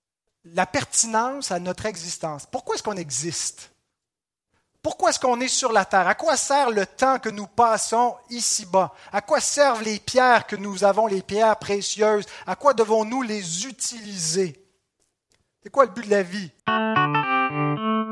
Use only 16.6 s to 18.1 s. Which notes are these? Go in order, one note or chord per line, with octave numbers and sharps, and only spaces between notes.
A3 F#4
D3 F#4
A4
C4 G4
D3
A3